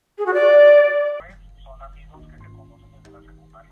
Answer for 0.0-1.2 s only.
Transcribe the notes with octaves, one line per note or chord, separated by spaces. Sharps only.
G#4
F#4
D5